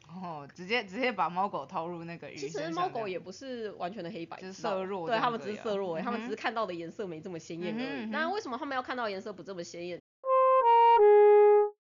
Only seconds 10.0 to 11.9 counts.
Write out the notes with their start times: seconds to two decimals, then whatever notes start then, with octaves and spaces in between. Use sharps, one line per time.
10.27 C5
10.63 A#4
10.99 G#4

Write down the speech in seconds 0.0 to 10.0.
哦，直接直接把猫狗套入那个鱼其实猫狗也不是完全的黑白，就是色弱对它们只是色弱而已，他们只是看到的颜色没这么鲜艳而已。那为什么它们要看到颜色不这么鲜艳？